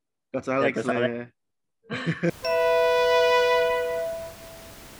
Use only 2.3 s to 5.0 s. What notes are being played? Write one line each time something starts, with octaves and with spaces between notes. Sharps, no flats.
B4 E5